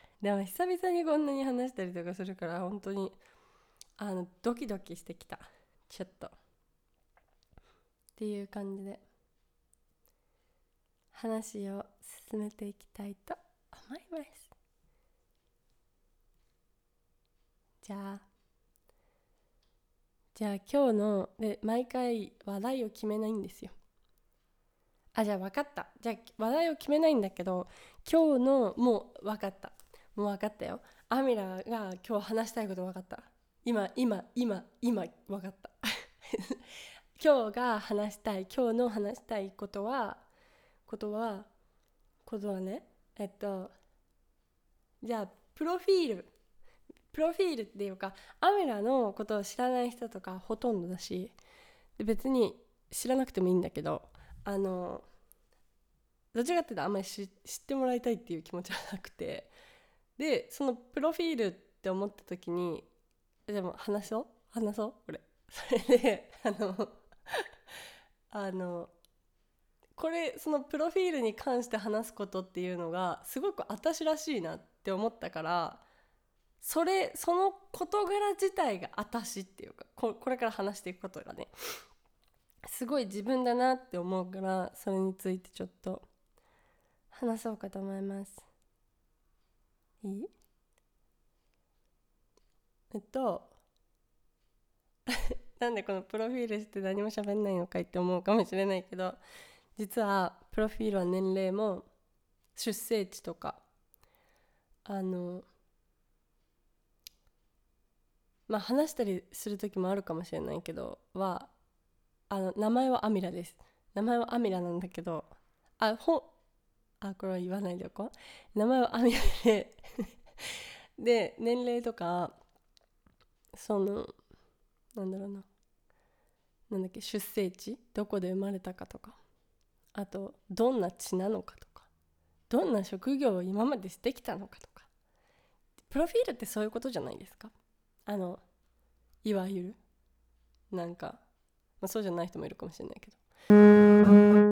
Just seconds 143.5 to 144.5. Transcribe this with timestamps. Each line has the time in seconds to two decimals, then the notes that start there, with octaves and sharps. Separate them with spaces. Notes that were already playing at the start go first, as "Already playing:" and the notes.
Already playing: G#3
144.06 G#3